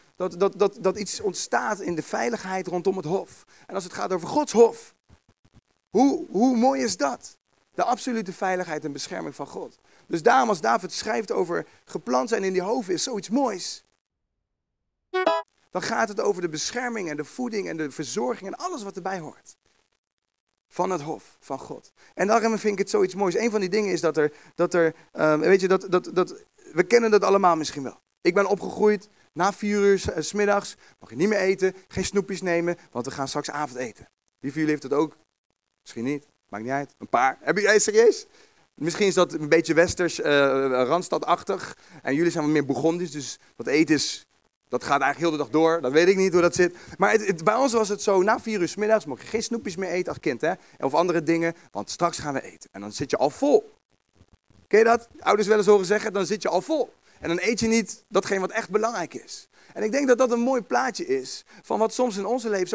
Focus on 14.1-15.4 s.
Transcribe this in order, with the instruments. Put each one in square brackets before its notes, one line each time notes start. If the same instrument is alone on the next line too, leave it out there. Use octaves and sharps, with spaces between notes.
[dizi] F#4
[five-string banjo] G#4 E5 [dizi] B5